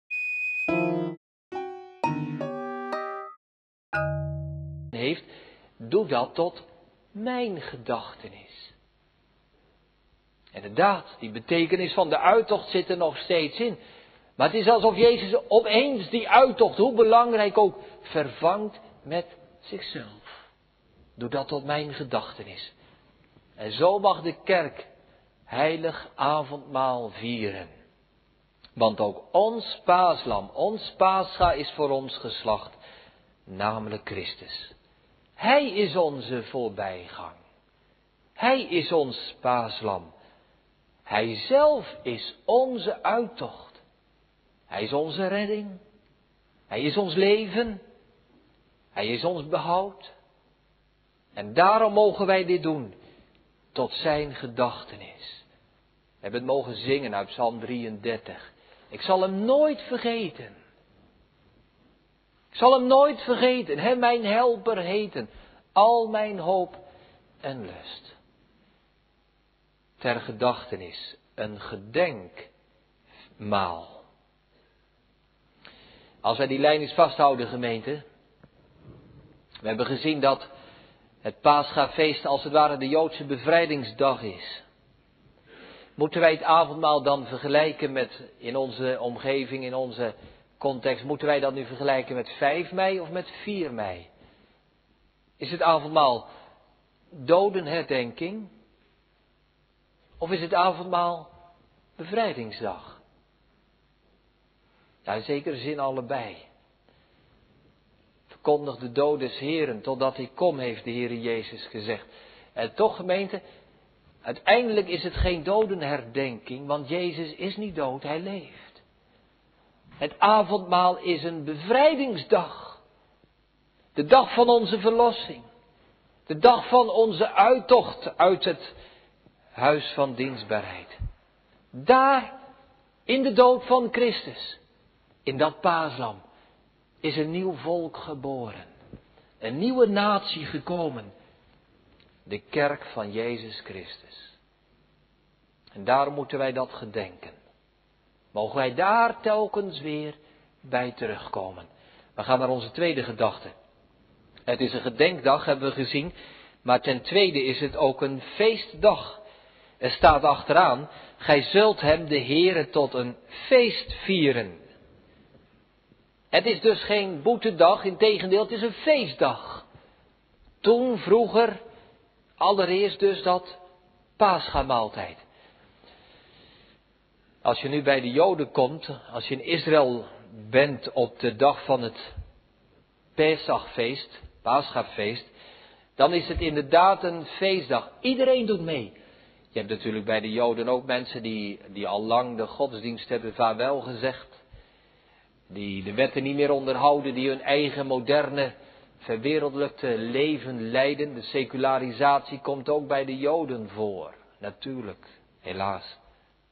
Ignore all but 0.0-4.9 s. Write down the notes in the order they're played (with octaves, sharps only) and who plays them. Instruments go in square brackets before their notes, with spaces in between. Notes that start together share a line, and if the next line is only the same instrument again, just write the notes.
[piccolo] D#7
[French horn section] D#3 F3 [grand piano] E4
[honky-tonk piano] F#4 G5
[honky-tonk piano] D3 D#3 D#7 [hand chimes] B3 [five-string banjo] A#5
[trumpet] G4 [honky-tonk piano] C#5
[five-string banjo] D#5 [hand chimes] D#6 E6 B6
[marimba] E2 D3 D#5 D#6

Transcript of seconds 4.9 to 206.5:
heeft. Doe dat tot mijn gedachtenis. En inderdaad, die betekenis van de uittocht zit er nog steeds in. Maar het is alsof Jezus opeens die uittocht, hoe belangrijk ook, vervangt met zichzelf. Doe dat tot mijn gedachtenis. En zo mag de kerk heilig avondmaal vieren. Want ook ons paaslam, ons paascha is voor ons geslacht, namelijk Christus. Hij is onze voorbijgang. Hij is ons paaslam. Hij zelf is onze uittocht. Hij is onze redding. Hij is ons leven. Hij is ons behoud. En daarom mogen wij dit doen tot zijn gedachtenis. We hebben het mogen zingen uit Psalm 33. Ik zal hem nooit vergeten. Ik zal hem nooit vergeten, hem mijn helper heten, al mijn hoop en lust. Ter gedachtenis, een gedenkmaal. Als wij die lijn eens vasthouden, gemeente. We hebben gezien dat het Paschafeest als het ware de Joodse bevrijdingsdag is. Moeten wij het avondmaal dan vergelijken met, in onze omgeving, in onze context, moeten wij dat nu vergelijken met 5 mei of met 4 mei? Is het avondmaal dodenherdenking? Of is het avondmaal bevrijdingsdag? Ja, in zekere zin allebei. Verkondig de dood des Heren totdat ik kom, heeft de Heer Jezus gezegd. En toch gemeente, uiteindelijk is het geen dodenherdenking, want Jezus is niet dood, hij leeft. Het avondmaal is een bevrijdingsdag. De dag van onze verlossing. De dag van onze uittocht uit het huis van dienstbaarheid. Daar, in de dood van Christus, in dat paaslam, is een nieuw volk geboren. Een nieuwe natie gekomen. De kerk van Jezus Christus. En daarom moeten wij dat gedenken. Mogen wij daar telkens weer bij terugkomen. We gaan naar onze tweede gedachte. Het is een gedenkdag, hebben we gezien. Maar ten tweede is het ook een feestdag. Er staat achteraan, gij zult hem de Heere tot een feest vieren. Het is dus geen boetedag, integendeel, het is een feestdag. Toen, vroeger, allereerst dus dat paasgamaaltijd. Als je nu bij de Joden komt, als je in Israël bent op de dag van het Pesachfeest, Paschafeest, dan is het inderdaad een feestdag. Iedereen doet mee. Je hebt natuurlijk bij de Joden ook mensen die, die al lang de godsdienst hebben vaarwel gezegd. Die de wetten niet meer onderhouden, die hun eigen moderne, verwereldelijkte leven leiden. De secularisatie komt ook bij de Joden voor. Natuurlijk, helaas.